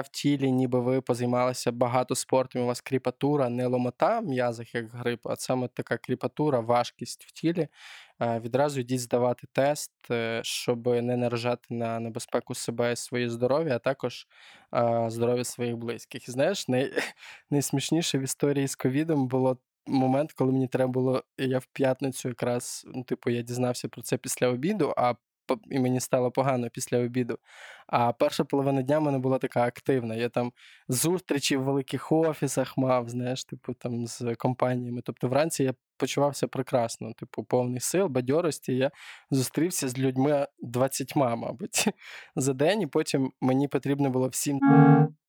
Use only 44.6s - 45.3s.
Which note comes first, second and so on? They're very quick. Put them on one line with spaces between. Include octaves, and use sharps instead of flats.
C#4 A#3 D#3 D3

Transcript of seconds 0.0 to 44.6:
в тілі, ніби ви позаймалися багато спортом, у вас кріпатура, не ломота в м'язах, як грип, а саме така кріпатура, важкість в тілі. Відразу йдіть здавати тест, е, щоб не наражати на небезпеку себе і своє здоров'я, а також здоров'я своїх близьких. І знаєш, най... найсмішніше в історії з ковідом було момент, коли мені треба було, я в п'ятницю якраз, ну, типу, я дізнався про це після обіду, а і мені стало погано після обіду. А перша половина дня в мене була така активна. Я там зустрічі в великих офісах мав, знаєш, типу там з компаніями. Тобто вранці я почувався прекрасно, типу, повний сил, бадьорості. Я зустрівся з людьми 20, мабуть, за день, і потім мені потрібно було всім